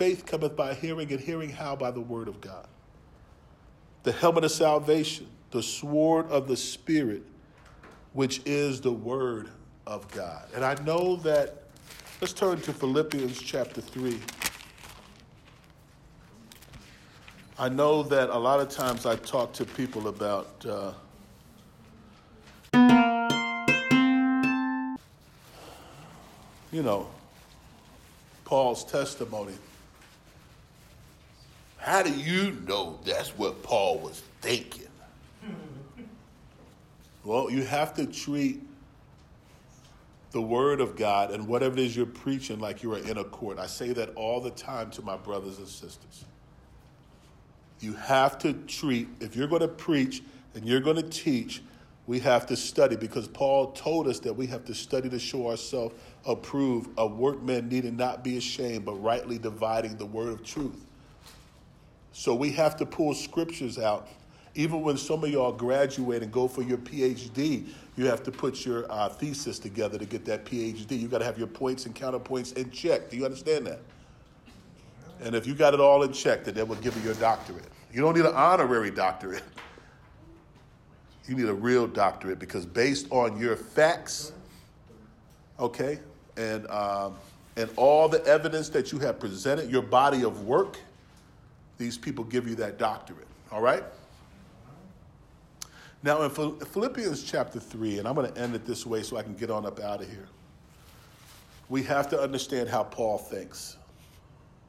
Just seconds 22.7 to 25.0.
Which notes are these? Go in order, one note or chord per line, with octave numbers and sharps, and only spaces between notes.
B3
A#3
C6
C5
C4
A5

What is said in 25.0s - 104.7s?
you know, Paul's testimony. How do you know that's what Paul was thinking? well, you have to treat the word of God and whatever it is you're preaching like you are in a court. I say that all the time to my brothers and sisters. You have to treat, if you're going to preach and you're going to teach, we have to study because Paul told us that we have to study to show ourselves approved, a workman needing not be ashamed, but rightly dividing the word of truth. So we have to pull scriptures out even when some of y'all graduate and go for your PhD, you have to put your uh, thesis together to get that PhD. You got to have your points and counterpoints in check. Do you understand that? And if you got it all in check, then they will give you your doctorate. You don't need an honorary doctorate. You need a real doctorate because based on your facts, okay, and um, and all the evidence that you have presented, your body of work, these people give you that doctorate. All right. Now, in Philippians chapter 3, and I'm going to end it this way so I can get on up out of here, we have to understand how Paul thinks.